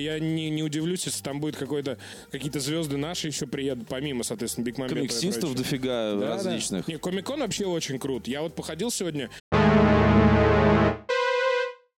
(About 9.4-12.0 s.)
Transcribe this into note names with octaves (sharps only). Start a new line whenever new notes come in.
D#2 A2 G#3 A3
B4 C5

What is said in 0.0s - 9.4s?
я не, не удивлюсь, если там будет какой-то какие-то звезды наши еще приедут, помимо, соответственно, Бекмамбетова. Комиксистов дофига Да, различных. да. Не, Комикон вообще очень крут. Я вот походил сегодня,